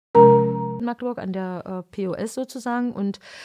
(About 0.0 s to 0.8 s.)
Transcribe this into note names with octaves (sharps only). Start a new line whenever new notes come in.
C3 F3 G#3 C#4 A#4 A#5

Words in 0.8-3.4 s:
in Magdeburg, an der äh, POS sozusagen. Und